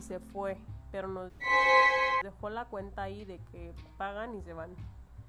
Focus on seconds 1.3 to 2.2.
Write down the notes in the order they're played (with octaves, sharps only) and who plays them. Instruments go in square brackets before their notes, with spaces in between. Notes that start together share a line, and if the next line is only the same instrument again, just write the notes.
[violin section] C5 G#5 C6 B6 C#7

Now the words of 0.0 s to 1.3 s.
se fue. Pero nos